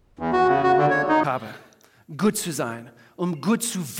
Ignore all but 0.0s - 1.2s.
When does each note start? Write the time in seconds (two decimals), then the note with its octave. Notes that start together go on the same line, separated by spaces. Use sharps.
0.19 E2
0.33 F#4
0.48 C#3
0.63 F#4
0.78 D3
0.90 C#5
1.09 D#4